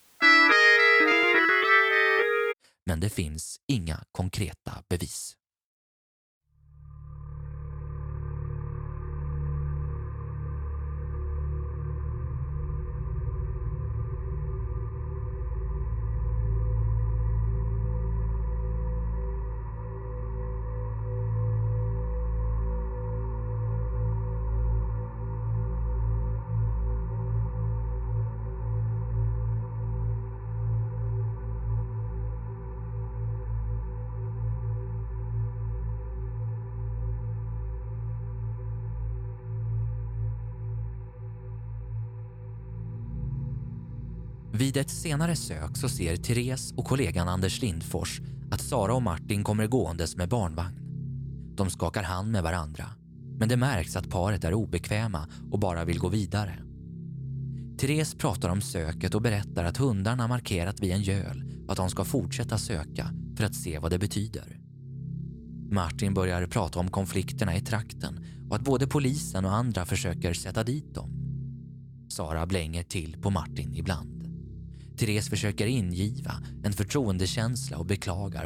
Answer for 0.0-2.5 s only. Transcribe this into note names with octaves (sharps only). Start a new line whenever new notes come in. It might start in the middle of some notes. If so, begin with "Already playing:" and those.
D4 E4 E5
G#4 A#4 D#5
E5
D#4
F5
E4
F4
E4 F#4 E5
F#4 G#4
G4 A4 E5
D#5
G#4 A#4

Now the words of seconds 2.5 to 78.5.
Men det finns inga konkreta bevis. Vid ett senare sök så ser Therese och kollegan Anders Lindfors att Sara och Martin kommer gåendes med barnvagn. De skakar hand med varandra, men det märks att paret är obekväma och bara vill gå vidare. Therese pratar om söket och berättar att hundarna markerat vid en göl att de ska fortsätta söka för att se vad det betyder. Martin börjar prata om konflikterna i trakten och att både polisen och andra försöker sätta dit dem. Sara blänger till på Martin ibland. Therese försöker ingiva en förtroendekänsla och beklagar